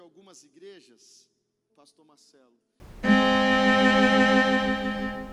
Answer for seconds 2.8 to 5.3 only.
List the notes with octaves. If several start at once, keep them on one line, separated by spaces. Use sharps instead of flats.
G#3 C4